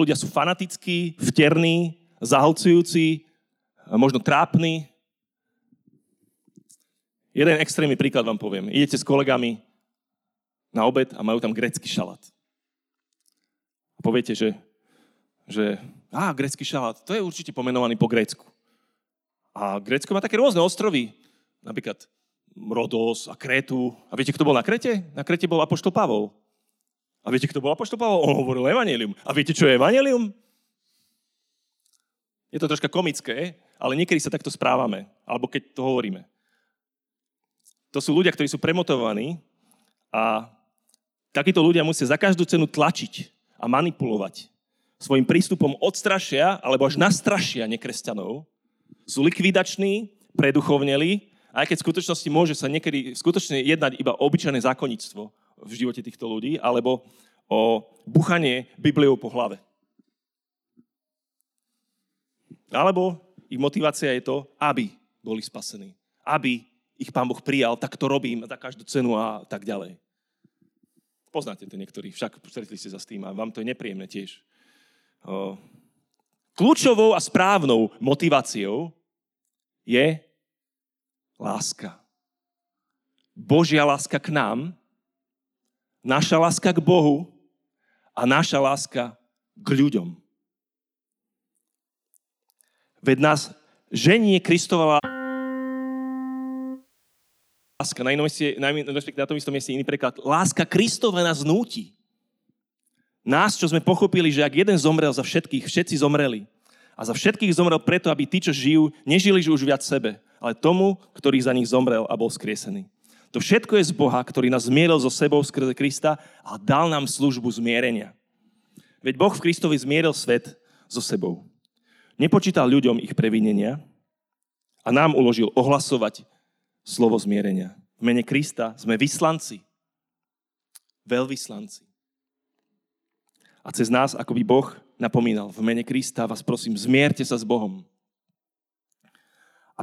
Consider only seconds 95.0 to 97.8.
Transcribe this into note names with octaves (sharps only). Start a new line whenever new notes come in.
C4 F6 F#6